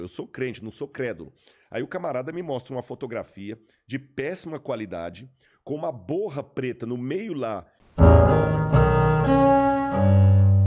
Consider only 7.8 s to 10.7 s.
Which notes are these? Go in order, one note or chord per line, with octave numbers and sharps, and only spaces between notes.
A1 E2
D#3
B1 D#3
C#4
G2